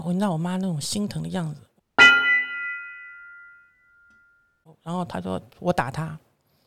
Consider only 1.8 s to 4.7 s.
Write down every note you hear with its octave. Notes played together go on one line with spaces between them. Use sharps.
F6 B6 D#7 F#7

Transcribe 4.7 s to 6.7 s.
然后他说我打他，